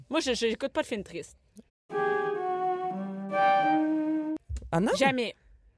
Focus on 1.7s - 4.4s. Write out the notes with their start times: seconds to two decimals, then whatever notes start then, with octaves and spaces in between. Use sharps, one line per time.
1.92 G4 G#4
2.36 F#4
2.94 G3
3.31 D5 G5
3.66 D#4